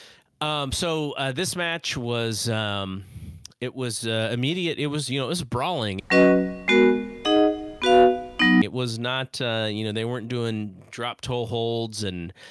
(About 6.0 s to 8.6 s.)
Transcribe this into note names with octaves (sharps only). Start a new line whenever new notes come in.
F#3 C#4 F#4 B4 D#5
G#3 B3 F#4 A#4
D#4 G#4 D#5 F#5
B3 F#4 B4 F5
F#3 B3 D#4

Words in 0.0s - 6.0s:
Um, so uh, this match was. Um, it was uh, immediate. It was you know it was brawling.